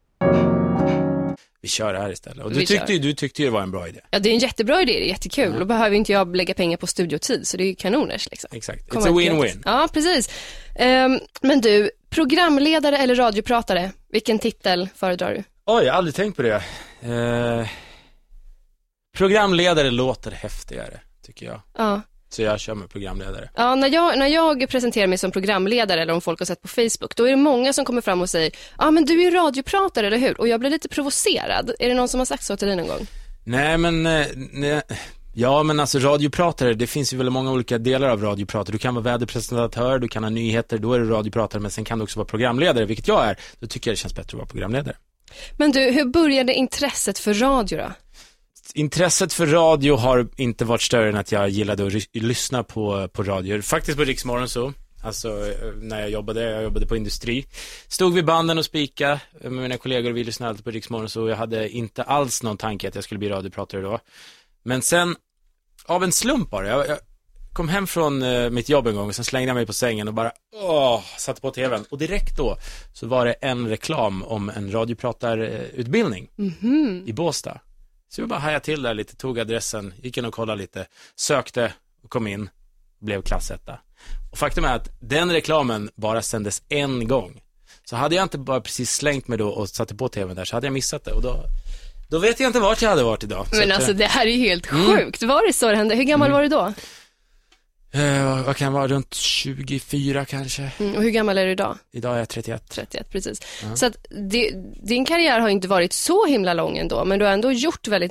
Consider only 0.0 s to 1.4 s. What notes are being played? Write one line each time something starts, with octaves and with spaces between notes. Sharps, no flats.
F2 C3 D#3 F#3 A#3 C#5
D#3 F#3 C#4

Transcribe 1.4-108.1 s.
vi kör här istället. Och du Vi tyckte, ju, du tyckte ju det var en bra idé. Ja, det är en jättebra idé, det är jättekul. Då behöver inte jag lägga pengar på studiotid, så det är ju kanoners liksom. Exakt, Komma it's a ut win-win. Ja, precis. Ehm, men du, programledare eller radiopratare, vilken titel föredrar du? Oj, jag har aldrig tänkt på det. Eh, programledare låter häftigare, tycker jag. Ja. Så jag kör med programledare. Ja, när jag, när jag presenterar mig som programledare eller om folk har sett på Facebook, då är det många som kommer fram och säger, ja men du är ju radiopratare, eller hur? Och jag blir lite provocerad. Är det någon som har sagt så till dig någon gång? Nej, men, eh, nej, ja men alltså radiopratare, det finns ju väldigt många olika delar av radiopratare. Du kan vara väderpresentatör, du kan ha nyheter, då är du radiopratare, men sen kan du också vara programledare, vilket jag är. Då tycker jag det känns bättre att vara programledare. Men du, hur började intresset för radio då? Intresset för radio har inte varit större än att jag gillade att lyssna på, på radio. Faktiskt på Rix så. Alltså eh, när jag jobbade, jag jobbade på industri. Stod vid banden och spika eh, med mina kollegor och vi lyssnade alltid på Rix så. Jag hade inte alls någon tanke att jag skulle bli radiopratare då. Men sen, av en slump bara, jag, jag kom hem från eh, mitt jobb en gång och sen slängde jag mig på sängen och bara, åh, satte på tvn. Och direkt då så var det en reklam om en radiopratarutbildning i Båstad. Så jag bara hajade till där lite, tog adressen, gick in och kollade lite, sökte och kom in, blev klassetta. Och faktum är att den reklamen bara sändes en gång. Så hade jag inte bara precis slängt mig då och satte på tvn där så hade jag missat det och då, då vet jag inte vart jag hade varit idag. Men alltså det här är ju helt Mm. sjukt. Var det så det hände? Hur gammal var du då? eh, vad kan jag vara, runt 24 kanske. Mm, och hur gammal är du idag? Idag är jag 31. 31, precis. Så att det, din karriär har inte varit så himla lång ändå, men du har ändå gjort väldigt